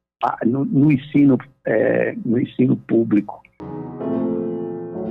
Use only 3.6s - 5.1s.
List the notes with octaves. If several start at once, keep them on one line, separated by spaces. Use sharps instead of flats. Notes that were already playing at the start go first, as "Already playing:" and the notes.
Already playing: E2 C#3 F#3 D#4
A#2 F3 A3 C4
A2 F#3